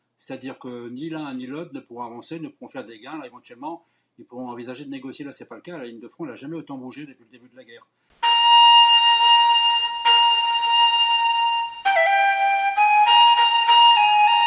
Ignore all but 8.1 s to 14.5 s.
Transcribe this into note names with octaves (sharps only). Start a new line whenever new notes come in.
A#5
A#5
G5
E5
G5
G#5
A#5
A#5
A#5
G#5
A#5